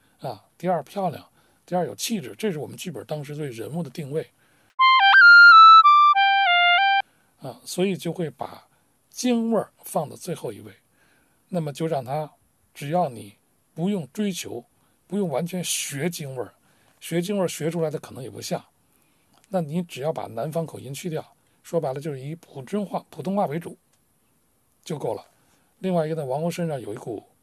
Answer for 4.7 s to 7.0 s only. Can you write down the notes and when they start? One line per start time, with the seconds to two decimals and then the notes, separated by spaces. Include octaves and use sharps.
4.79 C6
5.00 G5
5.13 G6
5.21 F6
5.52 E6
5.84 D6
6.15 G5
6.46 F5
6.78 G5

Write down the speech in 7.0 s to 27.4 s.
啊，所以就会把京味放到最后一位，那么就让他只要你。不用追求，不用完全学京味儿，学京味儿学出来的可能也不像。那你只要把南方口音去掉，说白了就是以普通话普通话为主就够了。另外一个呢，王鸥身上有一股